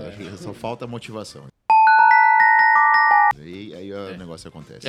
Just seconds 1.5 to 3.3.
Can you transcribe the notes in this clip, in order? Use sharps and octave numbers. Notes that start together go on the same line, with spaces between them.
A5
F#6
A#5
B6
F#6
A#6
A#6
D6
A#6
G#5